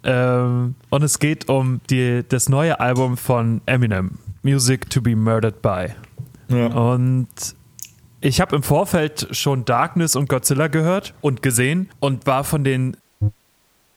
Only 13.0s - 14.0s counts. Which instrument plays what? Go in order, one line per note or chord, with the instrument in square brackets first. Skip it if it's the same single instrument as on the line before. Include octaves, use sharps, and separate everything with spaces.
[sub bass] G#2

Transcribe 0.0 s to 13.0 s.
Ähm, und es geht um die, das neue Album von Eminem, Music to be Murdered by. Ja. Und ich habe im Vorfeld schon Darkness und Godzilla gehört und gesehen und war von den